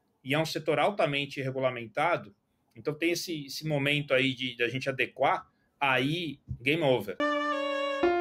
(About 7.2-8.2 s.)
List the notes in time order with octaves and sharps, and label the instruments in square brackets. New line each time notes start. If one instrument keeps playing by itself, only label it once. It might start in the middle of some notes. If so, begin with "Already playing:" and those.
Already playing: [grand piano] D4 [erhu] D5
[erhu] C#5
[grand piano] F4